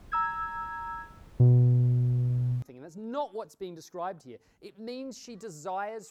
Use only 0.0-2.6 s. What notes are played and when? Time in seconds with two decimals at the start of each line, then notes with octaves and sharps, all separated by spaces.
0.12 A#5 E6 G#6
1.40 B2